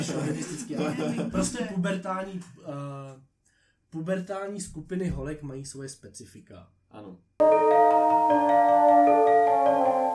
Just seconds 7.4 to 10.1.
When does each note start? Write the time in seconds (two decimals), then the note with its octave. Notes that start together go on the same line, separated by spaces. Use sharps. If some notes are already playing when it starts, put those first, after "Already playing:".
Already playing: D#4 A4 D5
7.52 A4
7.71 F5
7.91 A#5
8.10 A#5
8.30 D4 D5
8.49 F5
8.69 F5
8.88 F5
9.07 A4
9.27 F5
9.46 C#4 A5
9.66 D5
9.75 C4
9.86 A5